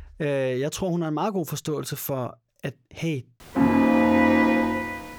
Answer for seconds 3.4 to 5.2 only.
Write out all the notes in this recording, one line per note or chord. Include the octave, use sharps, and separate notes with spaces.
F#2 C#3 F3 A#3 D#4 B4